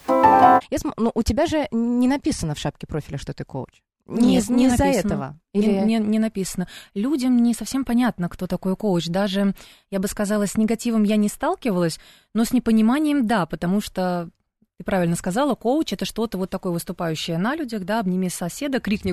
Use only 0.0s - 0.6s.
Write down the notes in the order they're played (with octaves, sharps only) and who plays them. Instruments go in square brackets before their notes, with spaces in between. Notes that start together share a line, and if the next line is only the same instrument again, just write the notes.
[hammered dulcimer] C4 E4
[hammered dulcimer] G3 [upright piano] A5
[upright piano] G5
[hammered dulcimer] C4 E4 [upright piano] F#5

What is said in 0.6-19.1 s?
Я см- ну, у тебя же не написано в шапке профиля, что ты коуч. Не, Нет, не не из-за этого. Не- Или... Не, не написано. Людям не совсем понятно, кто такой коуч. Даже, я бы сказала, с негативом я не сталкивалась, но с непониманием да, потому что ты правильно сказала, коуч это что-то вот такое выступающее на людях, да, обними соседа, крикни